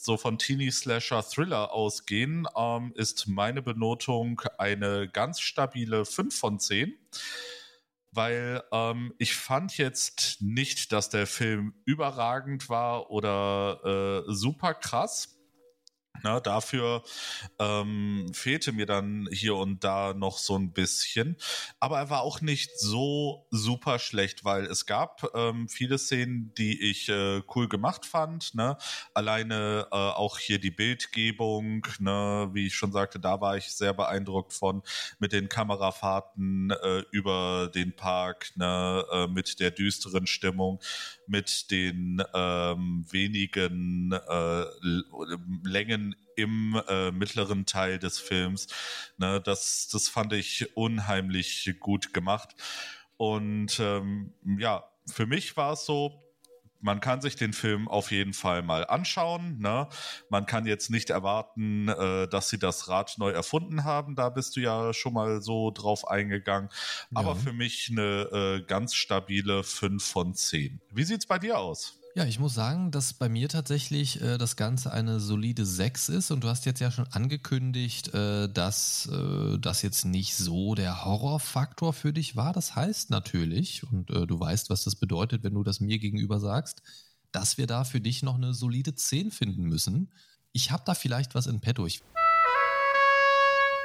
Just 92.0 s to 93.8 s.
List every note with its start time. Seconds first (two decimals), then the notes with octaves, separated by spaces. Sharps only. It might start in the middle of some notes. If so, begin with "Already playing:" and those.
92.16 E5
92.45 B4
92.55 C#5
92.94 C#5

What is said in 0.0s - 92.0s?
so von Teenie Slasher Thriller ausgehen, ähm, ist meine Benotung eine ganz stabile 5 von 10. Weil ähm, ich fand jetzt nicht, dass der Film überragend war oder äh, super krass na, dafür ähm, fehlte mir dann hier und da noch so ein bisschen. Aber er war auch nicht so super schlecht, weil es gab ähm, viele Szenen, die ich äh, cool gemacht fand. Ne? Alleine äh, auch hier die Bildgebung, ne? wie ich schon sagte, da war ich sehr beeindruckt von mit den Kamerafahrten äh, über den Park, ne? äh, mit der düsteren Stimmung, mit den ähm, wenigen äh, Längen im äh, mittleren Teil des Films. Ne, das, das fand ich unheimlich gut gemacht. Und ähm, ja, für mich war es so, man kann sich den Film auf jeden Fall mal anschauen. Ne? Man kann jetzt nicht erwarten, äh, dass sie das Rad neu erfunden haben. Da bist du ja schon mal so drauf eingegangen. Aber für mich eine äh, ganz stabile 5 von 10. Wie sieht's bei dir aus? Ja, ich muss sagen, dass bei mir tatsächlich äh, das Ganze eine solide 6 ist und du hast jetzt ja schon angekündigt, äh, dass äh, das jetzt nicht so der Horrorfaktor für dich war. Das heißt natürlich, und äh, du weißt, was das bedeutet, wenn du das mir gegenüber sagst, dass wir da für dich noch eine solide 10 finden müssen. Ich habe da vielleicht was in petto. Ich